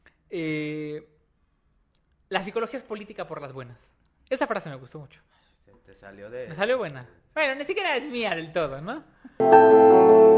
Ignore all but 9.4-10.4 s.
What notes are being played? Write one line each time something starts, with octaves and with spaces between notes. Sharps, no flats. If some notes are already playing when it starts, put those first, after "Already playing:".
Already playing: C3 F3 A3
A2 G5 A5
A2
F#3
A3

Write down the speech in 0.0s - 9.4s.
eh, la psicología es política por las buenas. Esa frase me gustó mucho. Se te salió de... Me salió buena. Bueno, ni siquiera es mía del todo, ¿no?